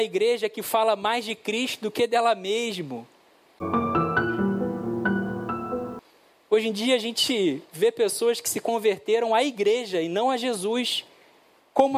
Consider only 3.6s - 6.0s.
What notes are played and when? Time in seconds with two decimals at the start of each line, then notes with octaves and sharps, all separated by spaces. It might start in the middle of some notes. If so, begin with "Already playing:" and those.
Already playing: F#2 E3 C#6 D6
3.73 A#3 D6
3.95 E3 E6
4.17 A#2 F#6
4.38 G3
4.61 B3
4.84 A#2
5.05 G3 F#6
5.28 A#2
5.49 A#2 E6
5.72 B3